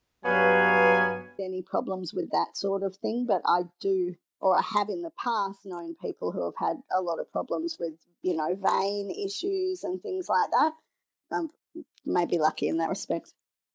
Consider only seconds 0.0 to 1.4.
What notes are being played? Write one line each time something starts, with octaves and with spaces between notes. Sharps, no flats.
G2 F#3 B3 C#5 F5 G#5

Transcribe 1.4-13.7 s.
any problems with that sort of thing but i do or I have in the past known people who have had a lot of problems with, you know, vein issues and things like that. Um, maybe lucky in that respect.